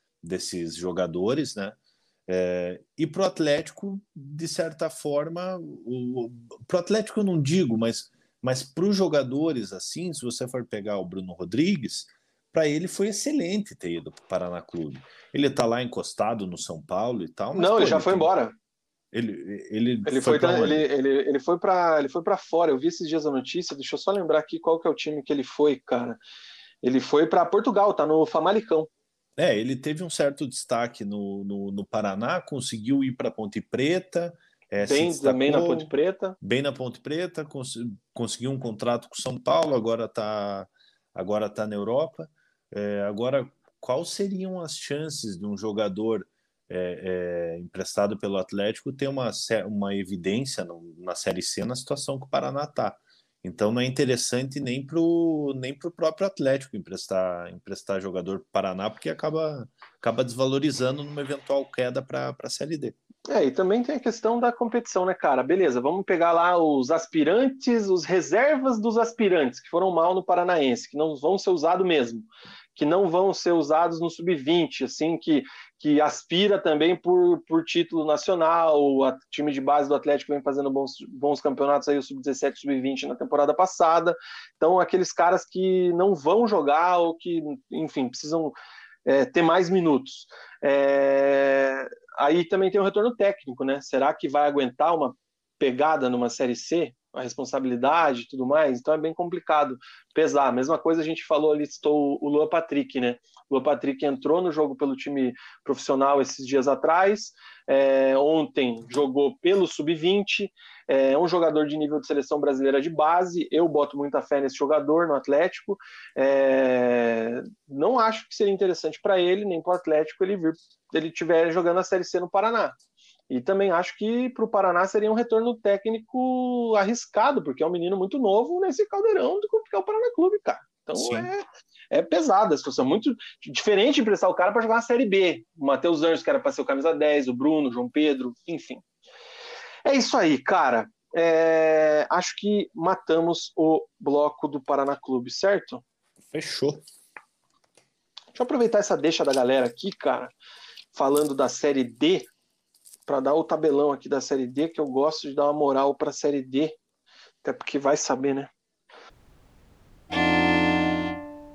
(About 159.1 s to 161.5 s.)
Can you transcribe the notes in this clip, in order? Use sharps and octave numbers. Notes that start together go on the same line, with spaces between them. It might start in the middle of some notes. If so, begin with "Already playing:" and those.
F2 D4 D#4 F4 F#5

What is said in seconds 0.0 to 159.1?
desses jogadores, né? É, e para o Atlético, de certa forma, para o Atlético eu não digo, mas, mas para os jogadores, assim, se você for pegar o Bruno Rodrigues, para ele foi excelente ter ido para o Paraná Clube. Ele está lá encostado no São Paulo e tal. Mas, não, pô, ele já ele foi embora. Ele, ele, ele foi, foi ele, ele, ele foi para ele foi para fora. Eu vi esses dias a notícia. Deixa eu só lembrar aqui qual que é o time que ele foi, cara. Ele foi para Portugal, tá no Famalicão. É, ele teve um certo destaque no, no, no Paraná, conseguiu ir para Ponte Preta. É, bem também na Ponte Preta. Bem na Ponte Preta, cons conseguiu um contrato com São Paulo, agora está agora tá na Europa. É, agora, quais seriam as chances de um jogador é, é, emprestado pelo Atlético ter uma, uma evidência no, na Série C na situação que o Paraná está? Então não é interessante nem para o nem pro próprio Atlético emprestar, emprestar jogador para o Paraná, porque acaba, acaba desvalorizando numa eventual queda para a Série D. É, e também tem a questão da competição, né, cara? Beleza, vamos pegar lá os aspirantes, os reservas dos aspirantes que foram mal no Paranaense, que não vão ser usados mesmo, que não vão ser usados no sub-20, assim, que que aspira também por, por título nacional. O time de base do Atlético vem fazendo bons, bons campeonatos aí, o Sub-17, Sub-20 na temporada passada. Então, aqueles caras que não vão jogar ou que, enfim, precisam é, ter mais minutos. É, aí também tem o retorno técnico, né? Será que vai aguentar uma pegada numa Série C? A responsabilidade e tudo mais, então é bem complicado pesar. Mesma coisa a gente falou ali, citou o Lua Patrick, né? O Lua Patrick entrou no jogo pelo time profissional esses dias atrás, é, ontem jogou pelo Sub-20, é um jogador de nível de seleção brasileira de base, eu boto muita fé nesse jogador no Atlético, é, não acho que seria interessante para ele, nem para o Atlético ele vir, ele tiver jogando a Série C no Paraná. E também acho que para o Paraná seria um retorno técnico arriscado, porque é um menino muito novo nesse caldeirão do que é o Paraná Clube, cara. Então é, é pesada a situação. Muito diferente emprestar o cara para jogar na Série B. O Matheus Anjos, que era para ser o camisa 10, o Bruno, o João Pedro, enfim. É isso aí, cara. É, acho que matamos o bloco do Paraná Clube, certo? Fechou. Deixa eu aproveitar essa deixa da galera aqui, cara, falando da Série D para dar o tabelão aqui da Série D, que eu gosto de dar uma moral para a Série D, até porque vai saber, né?